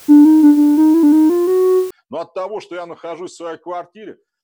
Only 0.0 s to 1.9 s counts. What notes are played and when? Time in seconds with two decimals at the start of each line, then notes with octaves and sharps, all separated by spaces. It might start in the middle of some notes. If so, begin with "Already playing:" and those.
0.08 D4
0.25 D#4
0.43 D4
0.56 D4
0.77 D#4
0.94 E4
1.03 D4
1.12 D#4
1.30 F4
1.47 F#4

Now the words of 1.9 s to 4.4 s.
Но от того, что я нахожусь в своей квартире,